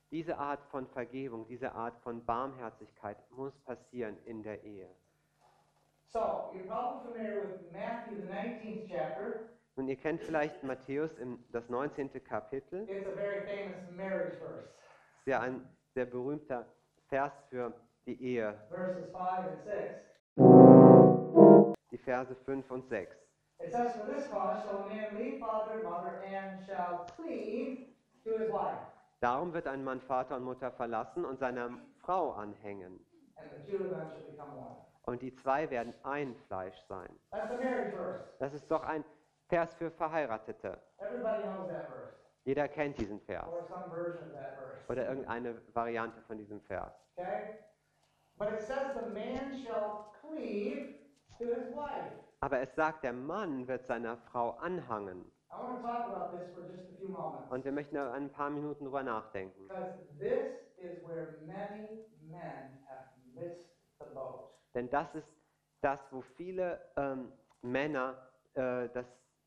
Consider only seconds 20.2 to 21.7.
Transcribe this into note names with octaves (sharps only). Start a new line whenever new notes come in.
C3 D#3 F#3 B3 C4 F#4
D#3 G3 G#3 E4 F4 A#4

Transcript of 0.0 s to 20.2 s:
Diese Art von Vergebung, diese Art von Barmherzigkeit muss passieren in der Ehe. So, you're probably familiar with Matthew, the 19th chapter. Nun, ihr kennt vielleicht Matthäus im das 19. Kapitel. It's a very famous marriage verse. Ist ja ein sehr berühmter Vers für die Ehe, Verses 5 and 6.